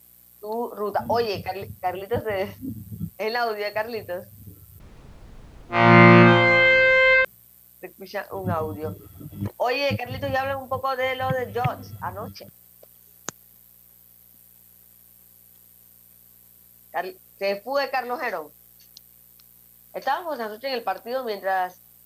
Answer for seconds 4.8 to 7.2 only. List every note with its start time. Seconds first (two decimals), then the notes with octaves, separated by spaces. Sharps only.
5.71 A#2 F3
6.25 C5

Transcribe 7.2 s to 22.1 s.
Se escucha un audio. Oye, Carlitos, ya hablan un poco de lo de George anoche. se fue Carlos Gerón. Estábamos anoche en el partido mientras